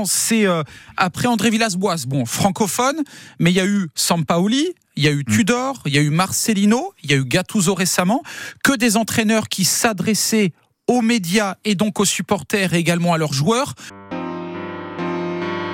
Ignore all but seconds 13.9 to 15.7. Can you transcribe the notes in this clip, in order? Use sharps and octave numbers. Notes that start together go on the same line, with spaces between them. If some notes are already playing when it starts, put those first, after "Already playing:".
Already playing: G2
F3 C4 D#4
G2
F3 C4 D#4
G2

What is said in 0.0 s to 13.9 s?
C'est euh, après André Villas-Boas, bon, francophone, mais il y a eu Sampaoli, il y a eu mm. Tudor, il y a eu Marcelino, il y a eu Gattuso récemment, que des entraîneurs qui s'adressaient aux médias et donc aux supporters et également à leurs joueurs